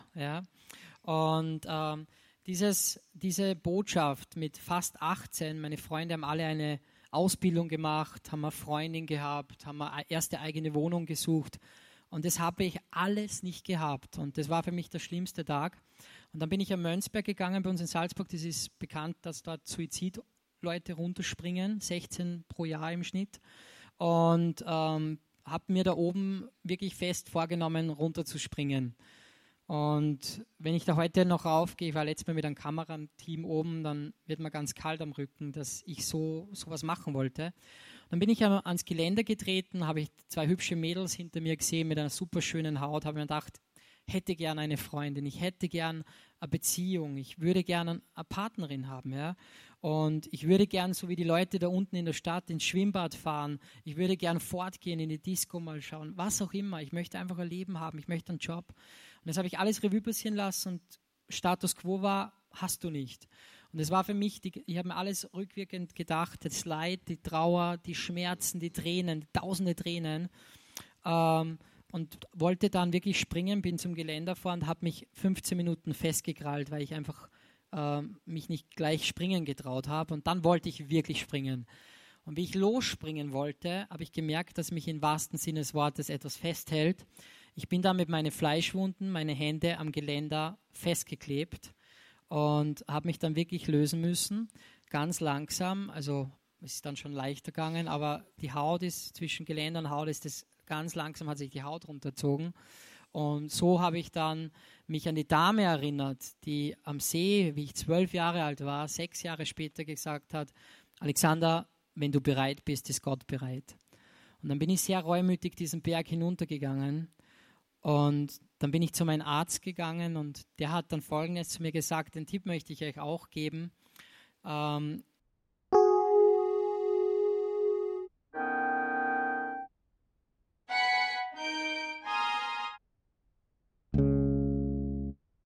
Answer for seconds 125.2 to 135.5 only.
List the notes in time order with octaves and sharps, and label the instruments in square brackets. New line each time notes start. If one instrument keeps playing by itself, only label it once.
[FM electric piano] F#4 G#4
[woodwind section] A2 D#3 B3 C#4 G5
[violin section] F#5 G#5 B5 B6 C#7
D#4 G6 D7
G#5 A#5 C6 D#6 F6
[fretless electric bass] C#2 C#3